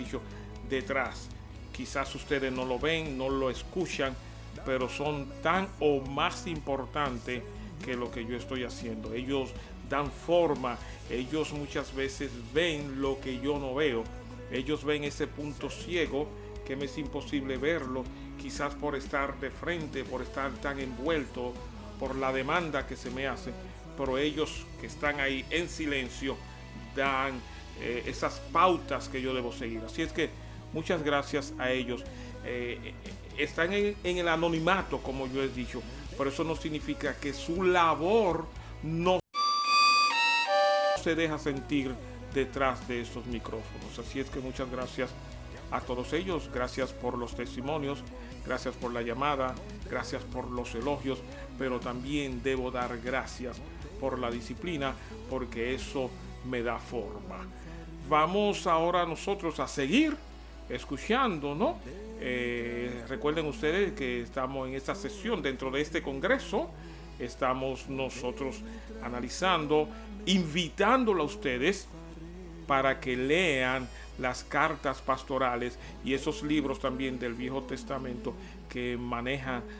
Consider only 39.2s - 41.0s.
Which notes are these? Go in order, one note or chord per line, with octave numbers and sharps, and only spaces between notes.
D6
D6 D#7
A#5 E6
D5 G5